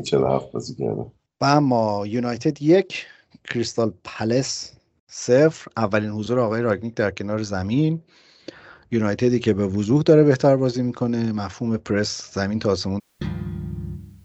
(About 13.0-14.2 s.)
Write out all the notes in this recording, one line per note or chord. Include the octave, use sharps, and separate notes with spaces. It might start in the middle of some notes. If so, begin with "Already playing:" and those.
C#2 G2 D#3 F3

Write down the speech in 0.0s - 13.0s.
47 بازی کردن. و اما یونایتد یک کریستال پالاس صفر. اولین حضور آقای رانگنیک در کنار زمین. یونایتدی که به وضوح داره بهتر بازی می‌کنه. مفهوم پرس زمین تا آسمون